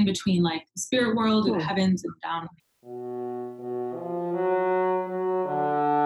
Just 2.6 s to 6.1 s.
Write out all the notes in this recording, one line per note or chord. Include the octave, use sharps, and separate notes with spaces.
B2
B2
F3
F#3
F#3
D3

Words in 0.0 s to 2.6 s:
between like the spirit world and heavens and down